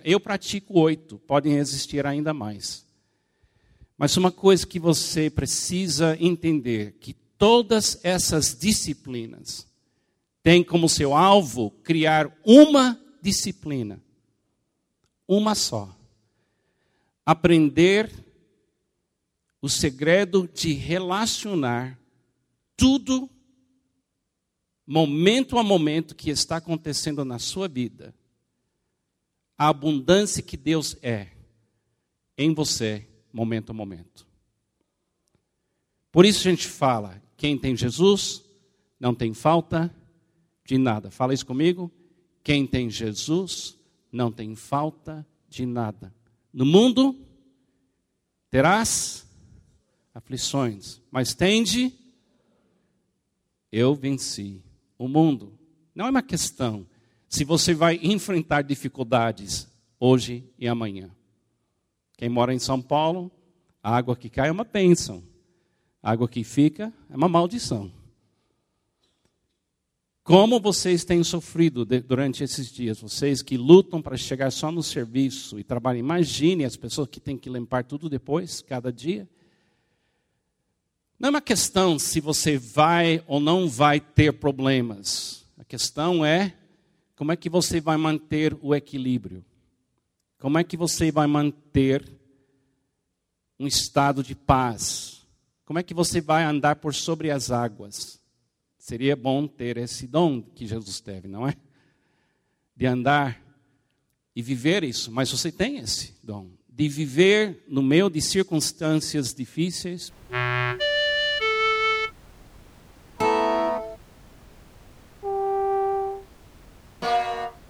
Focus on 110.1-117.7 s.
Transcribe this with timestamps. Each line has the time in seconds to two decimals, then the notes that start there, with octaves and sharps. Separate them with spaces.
110.32 B2
110.79 D5
111.40 A4
113.20 A3 B3 E4 A4 A#5
115.24 G4
117.02 B2 A#3 F#4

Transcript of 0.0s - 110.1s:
Eu pratico oito, podem existir ainda mais. Mas uma coisa que você precisa entender, que todas essas disciplinas têm como seu alvo criar uma disciplina, uma só. Aprender o segredo de relacionar tudo momento a momento que está acontecendo na sua vida, a abundância que Deus é em você, momento a momento. Por isso a gente fala: quem tem Jesus não tem falta de nada. Fala isso comigo. Quem tem Jesus não tem falta de nada. No mundo terás aflições, mas tende, eu venci o mundo. Não é uma questão se você vai enfrentar dificuldades hoje e amanhã. Quem mora em São Paulo, a água que cai é uma bênção. A água que fica é uma maldição. Como vocês têm sofrido durante esses dias, vocês que lutam para chegar só no serviço e trabalham, imagine as pessoas que têm que limpar tudo depois, cada dia. Não é uma questão se você vai ou não vai ter problemas. A questão é como é que você vai manter o equilíbrio. Como é que você vai manter um estado de paz? Como é que você vai andar por sobre as águas? Seria bom ter esse dom que Jesus teve, não é? De andar e viver isso, mas você tem esse dom de viver no meio de circunstâncias difíceis,